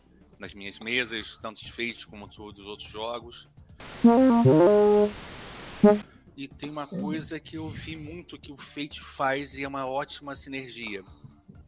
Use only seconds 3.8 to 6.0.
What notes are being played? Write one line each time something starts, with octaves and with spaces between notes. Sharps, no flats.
A#3
C4
A#3
C3
D#3
F3
G#3
G#3